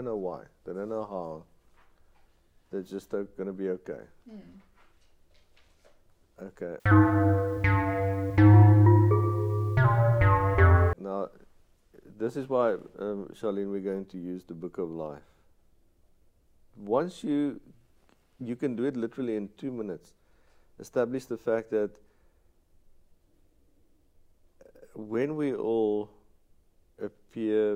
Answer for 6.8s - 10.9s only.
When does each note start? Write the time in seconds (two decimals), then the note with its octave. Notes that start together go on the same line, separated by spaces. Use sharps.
6.86 G#2
6.91 G2 D#4
7.64 G2
8.38 G#2 D#4
8.54 F4
8.62 D#4
8.86 F4
9.11 G#4
9.77 C3
9.84 A#2
10.21 G2
10.58 F2 G4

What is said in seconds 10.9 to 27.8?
now, this is why, um, Charlene, we're going to use the Book of Life. Once you, you can do it literally in two minutes, establish the fact that when we all appear